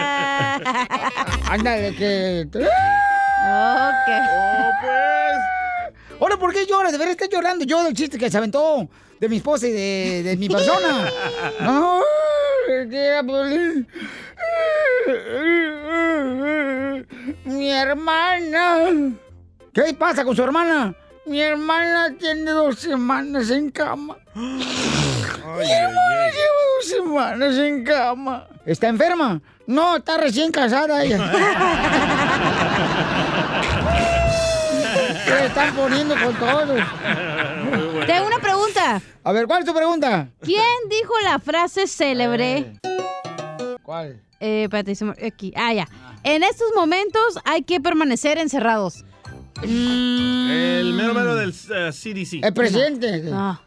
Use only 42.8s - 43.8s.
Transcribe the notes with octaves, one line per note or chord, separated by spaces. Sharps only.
F#4
C#5
E3
D#3
B3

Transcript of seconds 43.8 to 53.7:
¿Cuál? Eh, espérate, aquí. Ah, ya. En estos momentos hay que permanecer encerrados. El mero mero del eh, CDC. El presidente de, Ah.